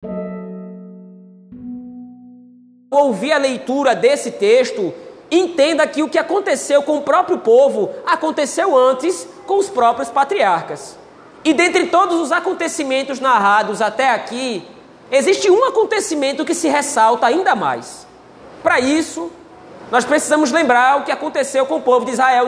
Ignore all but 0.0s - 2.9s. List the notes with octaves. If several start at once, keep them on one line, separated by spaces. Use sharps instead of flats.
F#3 A#3 A4 D#5 E5
B3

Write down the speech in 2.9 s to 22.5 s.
ouvir a leitura desse texto, entenda que o que aconteceu com o próprio povo aconteceu antes com os próprios patriarcas. E dentre todos os acontecimentos narrados até aqui, existe um acontecimento que se ressalta ainda mais. Para isso, nós precisamos lembrar o que aconteceu com o povo de Israel